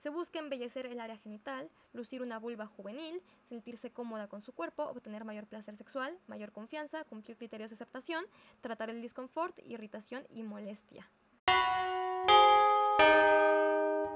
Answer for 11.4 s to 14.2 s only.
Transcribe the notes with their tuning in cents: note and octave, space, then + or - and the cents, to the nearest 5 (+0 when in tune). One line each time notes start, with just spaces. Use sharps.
F#4 +0 B5 +0
G#4 +5 C5 +0
D#4 +0 G#4 -45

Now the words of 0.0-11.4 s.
Se busca embellecer el área genital, lucir una vulva juvenil, sentirse cómoda con su cuerpo, obtener mayor placer sexual, mayor confianza, cumplir criterios de aceptación, tratar el disconfort, irritación y molestia.